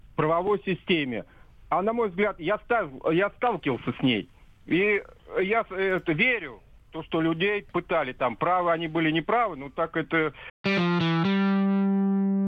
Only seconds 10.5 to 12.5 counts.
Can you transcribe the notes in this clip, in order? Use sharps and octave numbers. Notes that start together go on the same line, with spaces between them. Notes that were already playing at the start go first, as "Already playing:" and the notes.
G3
F3
E3
G3